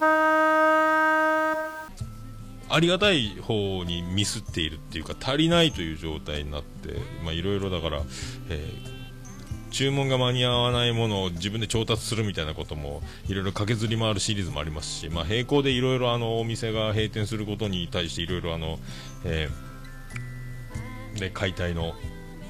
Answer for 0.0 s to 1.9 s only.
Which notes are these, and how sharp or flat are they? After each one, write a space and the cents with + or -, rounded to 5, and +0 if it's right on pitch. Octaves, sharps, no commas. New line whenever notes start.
D#4 +10